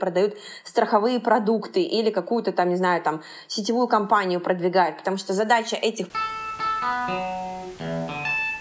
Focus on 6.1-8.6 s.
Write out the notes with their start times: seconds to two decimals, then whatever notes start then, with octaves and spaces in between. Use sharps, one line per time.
6.15 A4
6.60 A4
6.82 B3
7.08 F#3
7.80 E2
8.09 D3
8.25 A5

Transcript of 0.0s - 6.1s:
продают страховые продукты или какую-то там, не знаю, там, сетевую компанию продвигают, потому что задача этих